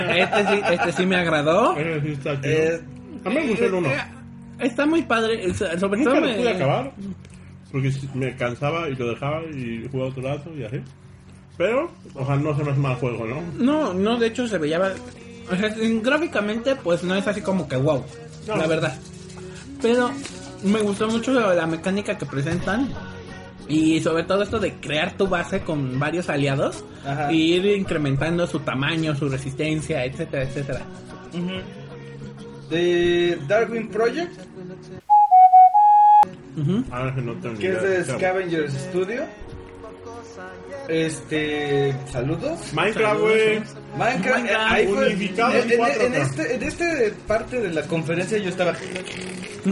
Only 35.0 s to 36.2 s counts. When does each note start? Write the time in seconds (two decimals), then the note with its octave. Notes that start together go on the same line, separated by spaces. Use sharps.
35.09 G#5
35.30 F#5
35.52 F#5
35.73 G#5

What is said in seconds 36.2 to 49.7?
Ah, que no es de Scavengers Studio. Este, saludos. Minecraft, güey. Minecraft, Minecraft eh, ahí fue- unificado en en, en- 4K. en este, en este parte de la conferencia yo estaba